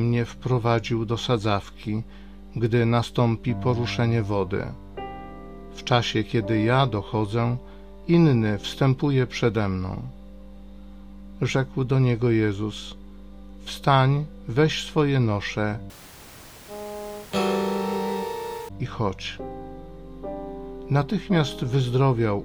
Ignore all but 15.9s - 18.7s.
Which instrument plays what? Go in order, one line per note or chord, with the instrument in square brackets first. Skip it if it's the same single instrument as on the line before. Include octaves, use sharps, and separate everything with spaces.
[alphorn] G#3
[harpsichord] G2 E3 F#3 [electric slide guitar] G3 [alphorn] G4 [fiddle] A4 A#4